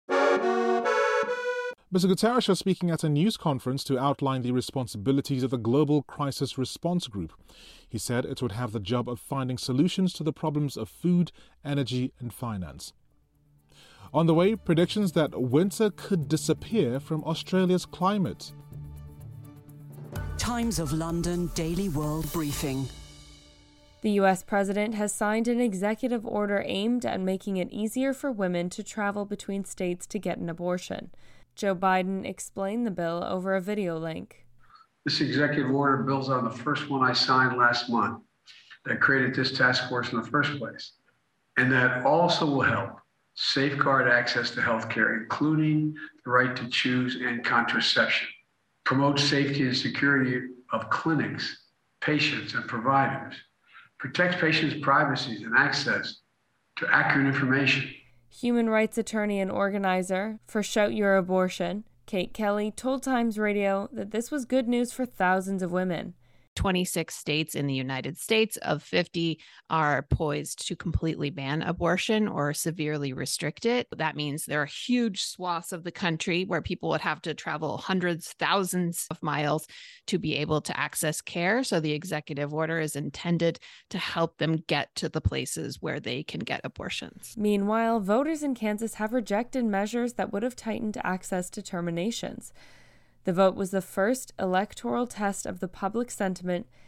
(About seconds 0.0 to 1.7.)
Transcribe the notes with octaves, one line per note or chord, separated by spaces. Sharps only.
C#4 F#4 G#4 A#4 C#5 D5
A#3 F#4
A4 B4 C#5
B4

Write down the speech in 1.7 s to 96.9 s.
Mr. Guterres was speaking at a news conference to outline the responsibilities of the Global Crisis Response Group. He said it would have the job of finding solutions to the problems of food, energy, and finance. On the way, predictions that winter could disappear from Australia's climate. Times of London Daily World Briefing. The U.S. president has signed an executive order aimed at making it easier for women to travel between states to get an abortion. Joe Biden explained the bill over a video link. This executive order builds on the first one I signed last month that created this task force in the first place, and that also will help safeguard access to health care, including the right to choose and contraception promote safety and security of clinics, patients, and providers, protects patients' privacy and access to accurate information. Human rights attorney and organizer for Shout Your Abortion, Kate Kelly, told Times Radio that this was good news for thousands of women. 26 states in the United States of 50 are poised to completely ban abortion or severely restrict it. That means there are huge swaths of the country where people would have to travel hundreds, thousands of miles to be able to access care. So the executive order is intended to help them get to the places where they can get abortions. Meanwhile, voters in Kansas have rejected measures that would have tightened access to terminations. The vote was the first electoral test of the public sentiment